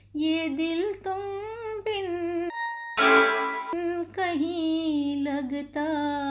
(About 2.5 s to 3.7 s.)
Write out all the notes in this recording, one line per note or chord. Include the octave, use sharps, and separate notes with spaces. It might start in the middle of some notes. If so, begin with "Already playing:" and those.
Already playing: A#5
A3 C#4 E4 G4 B5
C6
B5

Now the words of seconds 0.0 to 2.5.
ये दिल तुम बिन